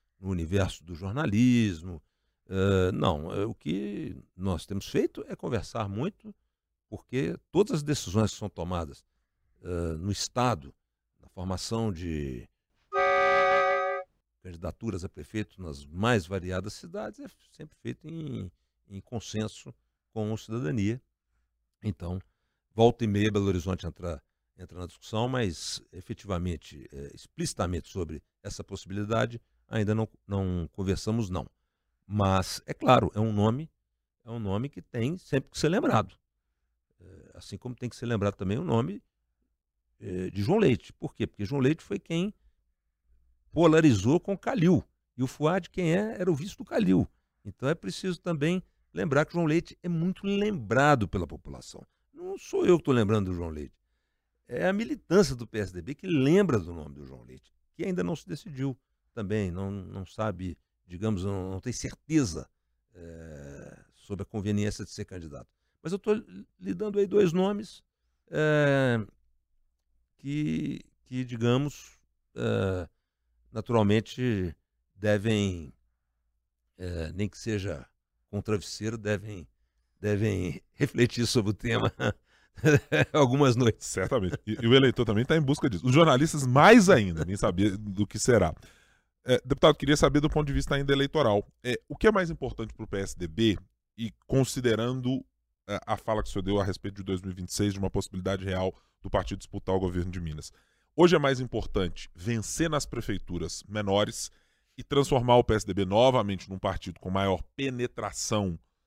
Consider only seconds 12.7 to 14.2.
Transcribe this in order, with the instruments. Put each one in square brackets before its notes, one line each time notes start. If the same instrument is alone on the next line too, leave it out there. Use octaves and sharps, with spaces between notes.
[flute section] G4 C#5 F#5 D#6